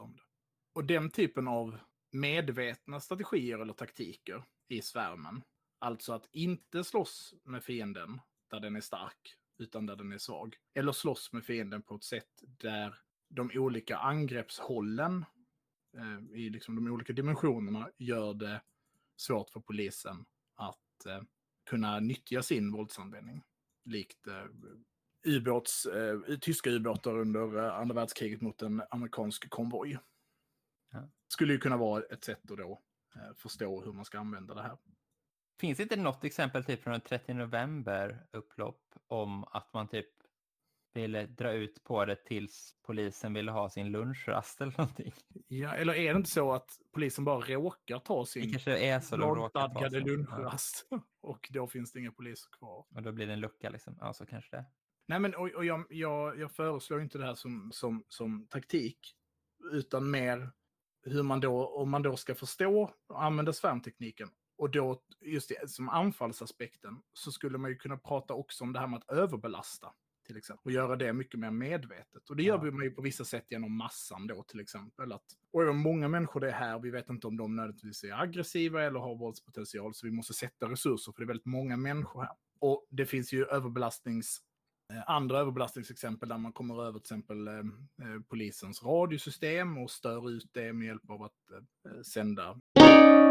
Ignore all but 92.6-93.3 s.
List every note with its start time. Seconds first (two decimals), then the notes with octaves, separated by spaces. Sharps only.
92.76 C#4
92.80 D#4
92.83 C#5
92.86 D5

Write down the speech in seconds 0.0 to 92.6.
om det. Och den typen av medvetna strategier eller taktiker i svärmen. Alltså att inte slåss med fienden där den är stark, utan där den är svag. Eller slåss med fienden på ett sätt där de olika angreppshållen eh, i liksom de olika dimensionerna gör det svårt för polisen att eh, kunna nyttja sin våldsanvändning. Likt eh, ubåts, eh, tyska ubåtar under eh, andra världskriget mot en amerikansk konvoj. Ja. Skulle ju kunna vara ett sätt att då eh, förstå hur man ska använda det här. Finns inte något exempel typ från den 30 november upplopp om att man typ ville dra ut på det tills polisen ville ha sin lunchrast eller någonting. Ja, eller är det inte så att polisen bara råkar ta Det sin är lagstadgade lunchrast och då finns det inga poliser kvar? Och då blir det en lucka liksom. Ja, så kanske det. Nej, men och, och jag, jag, jag föreslår inte det här som, som, som taktik, utan mer hur man då, om man då ska förstå och använda svärmtekniken, och då just det, som anfallsaspekten, så skulle man ju kunna prata också om det här med att överbelasta, till exempel, och göra det mycket mer medvetet. Och det gör Ja. man ju på vissa sätt genom massan då, till exempel. Att, och många människor det är här, vi vet inte om de nödvändigtvis är aggressiva eller har våldspotential, så vi måste sätta resurser, för det är väldigt många människor här. Och det finns ju överbelastnings Andra överbelastningsexempel där man kommer över till exempel eh, eh, polisens radiosystem och stör ut det med hjälp av att eh, sända